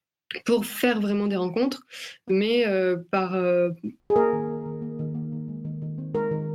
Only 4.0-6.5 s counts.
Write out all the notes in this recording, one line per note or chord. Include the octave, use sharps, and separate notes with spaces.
G#4
A#3 A#4
D#3
A#3
D#3
A#3
D#3
A#3
D#3
G#3
D#3
D#3
C4
G#3 A#4
D#3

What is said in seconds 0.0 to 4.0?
pour faire vraiment des rencontres, mais euh, par,